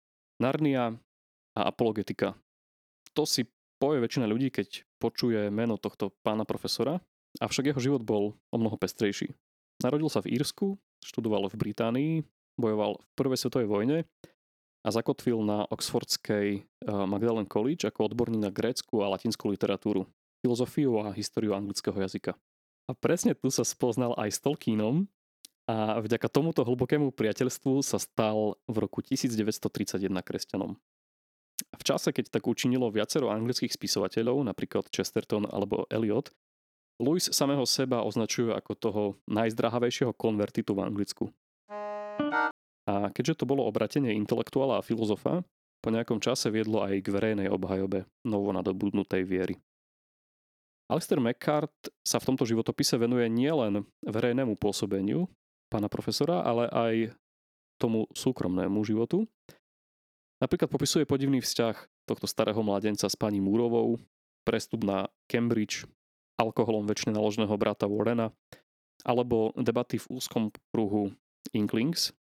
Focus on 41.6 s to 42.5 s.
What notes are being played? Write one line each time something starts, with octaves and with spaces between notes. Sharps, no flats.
G#3
D4
D4 D#4 A#4 F#5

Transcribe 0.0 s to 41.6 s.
Narnia a apologetika. To si povie väčšina ľudí, keď počuje meno tohto pána profesora, avšak jeho život bol o mnoho pestrejší. Narodil sa v Írsku, študoval v Británii, bojoval v prvej svetovej vojne a zakotvil na Oxfordskej eh, Magdalen College ako odborník na grécku a latinskú literatúru, filozofiu a históriu anglického jazyka. A presne tu sa spoznal aj s Tolkienom a vďaka tomuto hlbokému priateľstvu sa stal v roku 1931 kresťanom. V čase, keď tak učinilo viacero anglických spisovateľov, napríklad Chesterton alebo Eliot, Lewis samého seba označuje ako toho najzdrahavejšieho konvertitu v Anglicku.